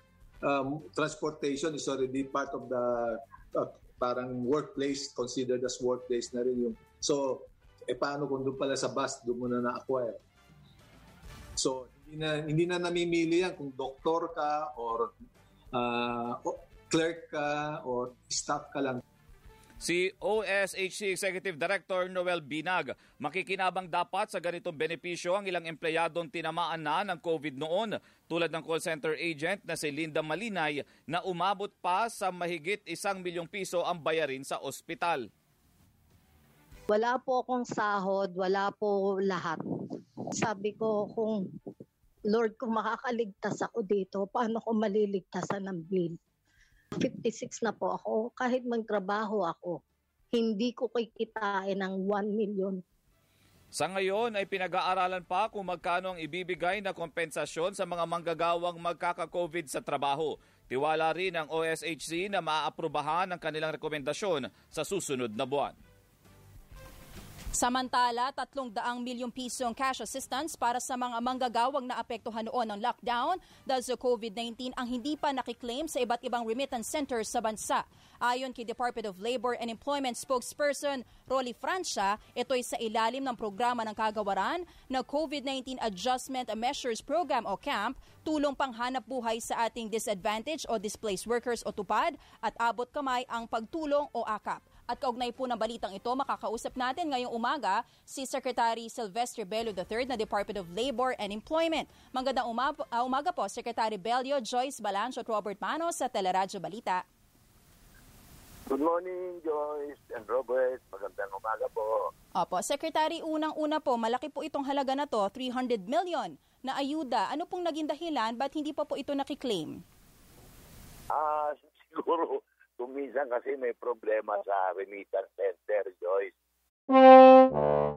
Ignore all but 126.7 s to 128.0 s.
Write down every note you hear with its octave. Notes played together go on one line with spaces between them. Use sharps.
C4
D2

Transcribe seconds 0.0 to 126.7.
um, transportation is already part of the uh, parang workplace, considered as workplace na rin yung. So, Eh paano kung doon pala sa bus, doon mo na na-acquire? So, hindi na, hindi na namimili yan kung doktor ka or uh, clerk ka or staff ka lang. Si OSHC Executive Director Noel Binag, makikinabang dapat sa ganitong benepisyo ang ilang empleyadong tinamaan na ng COVID noon tulad ng call center agent na si Linda Malinay na umabot pa sa mahigit isang milyong piso ang bayarin sa ospital. Wala po akong sahod, wala po lahat. Sabi ko kung Lord, kung makakaligtas ako dito, paano ko maliligtasan ng bill? 56 na po ako. Kahit magtrabaho ako, hindi ko kikitain ng 1 million. Sa ngayon ay pinag-aaralan pa kung magkano ang ibibigay na kompensasyon sa mga manggagawang magkaka-COVID sa trabaho. Tiwala rin ang OSHC na maaaprubahan ang kanilang rekomendasyon sa susunod na buwan. Samantala, 300 milyong pisong cash assistance para sa mga manggagawang naapektuhan noon ng lockdown dahil sa COVID-19 ang hindi pa nakiklaim sa iba't ibang remittance centers sa bansa. Ayon kay Department of Labor and Employment spokesperson Rolly Francia, ito ay sa ilalim ng programa ng kagawaran na COVID-19 Adjustment Measures Program o CAMP, tulong panghanap buhay sa ating disadvantaged o displaced workers o tupad at abot kamay ang pagtulong o AKAP. At kaugnay po ng balitang ito, makakausap natin ngayong umaga si Secretary Sylvester Bello III na Department of Labor and Employment. Magandang umaga, uh, umaga po, Secretary Bello, Joyce Balancho at Robert Manos sa Teleradyo Balita. Good morning, Joyce and Robert. Magandang umaga po. Opo, Secretary, unang-una po, malaki po itong halaga na to, 300 million na ayuda. Ano pong naging dahilan? Ba't hindi pa po ito nakiklaim? Ah, uh, siguro Kuminsan kasi may problema sa remittance center, Joyce.